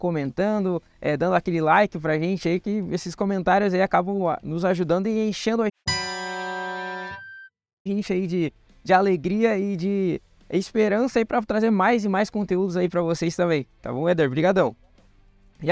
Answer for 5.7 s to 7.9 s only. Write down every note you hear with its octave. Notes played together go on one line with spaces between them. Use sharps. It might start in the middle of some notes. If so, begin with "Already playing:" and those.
F#3 G3 B5 G6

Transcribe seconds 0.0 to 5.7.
comentando, é, dando aquele like pra gente aí, que esses comentários aí acabam ah, nos ajudando e enchendo a